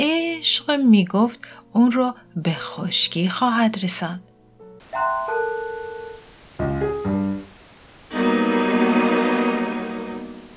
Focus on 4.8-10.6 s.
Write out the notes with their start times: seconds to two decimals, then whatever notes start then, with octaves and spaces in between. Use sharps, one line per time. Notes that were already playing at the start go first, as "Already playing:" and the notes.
4.93 E5 F#5 G5 A#5 C6 F#6
5.28 A4 A#4 A5 F#6
6.59 C#2
6.81 G#4
7.05 G2
8.12 F#3 G3 A#3 B3 D#4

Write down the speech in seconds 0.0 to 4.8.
عشق می‌گفت اون رو به خشکی خواهد رساند.